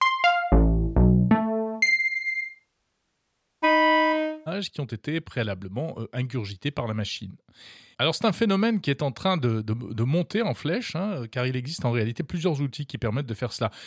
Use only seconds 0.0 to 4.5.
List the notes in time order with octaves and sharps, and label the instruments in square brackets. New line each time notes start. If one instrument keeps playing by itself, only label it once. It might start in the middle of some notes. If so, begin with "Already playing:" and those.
[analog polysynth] C6
F5
A1
B1
A3
C7
[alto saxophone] D#4 [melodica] B5